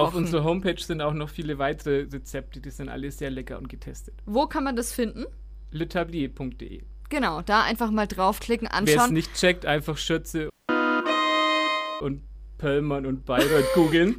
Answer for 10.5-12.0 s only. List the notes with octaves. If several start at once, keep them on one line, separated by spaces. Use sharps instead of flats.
B3 D#4 F4
D#4 D#5 C6